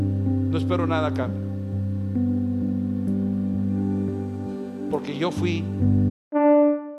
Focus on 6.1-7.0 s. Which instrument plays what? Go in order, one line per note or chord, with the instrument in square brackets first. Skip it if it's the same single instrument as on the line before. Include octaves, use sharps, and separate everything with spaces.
[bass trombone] D4